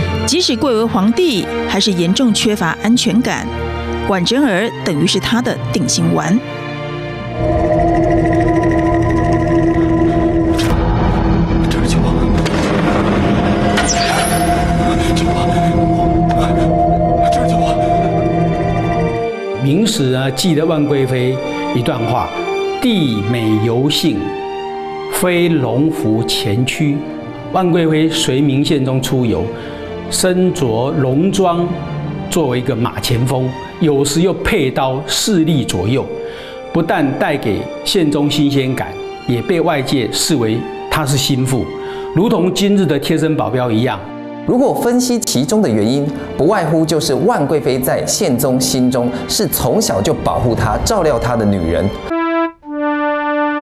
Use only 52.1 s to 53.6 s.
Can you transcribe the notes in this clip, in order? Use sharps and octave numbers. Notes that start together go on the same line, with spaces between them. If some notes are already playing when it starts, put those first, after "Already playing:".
Already playing: E4
D4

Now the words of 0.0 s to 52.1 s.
即使贵为皇帝，还是严重缺乏安全感。万贞儿等于是他的定心丸。这是酒，酒，这是酒。明史呢记得万贵妃一段话：帝美游幸，非龙服前驱。万贵妃随明宪宗出游，身着龙装，作为一个马前锋。有时又佩刀侍立左右，不但带给宪宗新鲜感，也被外界视为他是心腹，如同今日的贴身保镖一样。如果分析其中的原因，不外乎就是万贵妃在宪宗心中是从小就保护他、照料他的女人，